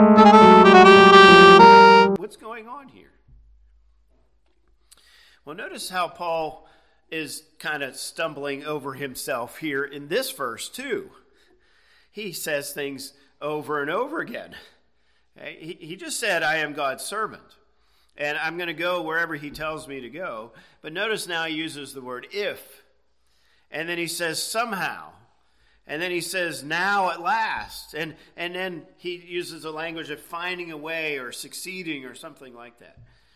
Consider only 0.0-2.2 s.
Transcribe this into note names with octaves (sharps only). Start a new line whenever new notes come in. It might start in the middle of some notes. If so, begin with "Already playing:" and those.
Already playing: G#3 A3
G#3 A4
G#4
A4
F#3
G3 G4
F#4
G4
F#3
G4
F3
G3 A#4